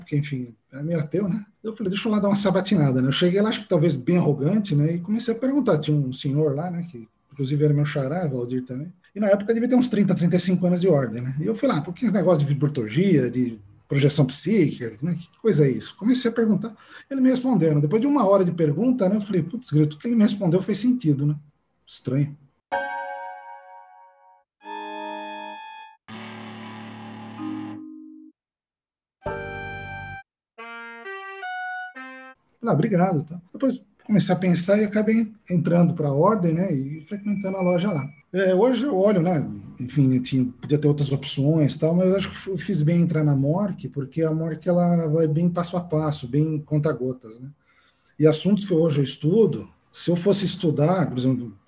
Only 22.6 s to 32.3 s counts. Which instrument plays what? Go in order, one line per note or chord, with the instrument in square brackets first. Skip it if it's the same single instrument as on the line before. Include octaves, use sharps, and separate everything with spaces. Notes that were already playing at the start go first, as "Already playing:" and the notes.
[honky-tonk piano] C#5 F#5 G#5 A#5 G6
[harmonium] G#3 D#4 [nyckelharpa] G#5 A5
[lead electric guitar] A2 F#3
[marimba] C4 D#4
[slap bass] G1 F2 [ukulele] G4 A#4 [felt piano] D5 A5 E6 [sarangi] G5
[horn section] A#3
G4
F#5
C4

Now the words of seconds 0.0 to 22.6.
Porque, enfim, era meio ateu, né? Eu falei, deixa eu lá dar uma sabatinada, né? Eu cheguei lá, acho que talvez bem arrogante, né? E comecei a perguntar. Tinha um senhor lá, né? Que inclusive era meu xará, Valdir também. E na época devia ter uns 30, 35 anos de ordem, né? E eu fui lá, por que esse negócio de viborturgia, de projeção psíquica, né? que coisa é isso? Comecei a perguntar, ele me respondendo. Depois de uma hora de pergunta, né, eu falei, putz, tudo que ele me respondeu fez sentido, né? Estranho.